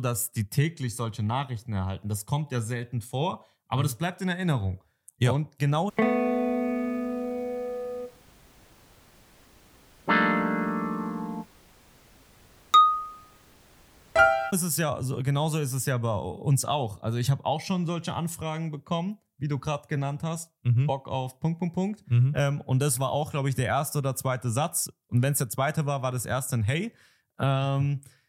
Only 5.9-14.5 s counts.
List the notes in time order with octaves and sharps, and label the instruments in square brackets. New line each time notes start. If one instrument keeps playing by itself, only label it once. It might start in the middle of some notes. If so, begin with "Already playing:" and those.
[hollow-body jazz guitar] A3 B3
[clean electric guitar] F3 G3 A3 A#3 D4 D#4
[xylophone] D#6
[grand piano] E5 G5 F6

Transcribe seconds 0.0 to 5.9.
dass die täglich solche Nachrichten erhalten. Das kommt ja selten vor, aber das bleibt in Erinnerung. Ja. Und genau